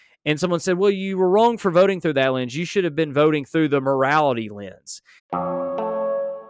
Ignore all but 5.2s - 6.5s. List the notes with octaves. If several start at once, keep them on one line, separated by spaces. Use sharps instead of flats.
F2 C#5
A3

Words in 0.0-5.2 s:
And someone said well you were wrong for voting through that lens. You should have been voting through the morality lens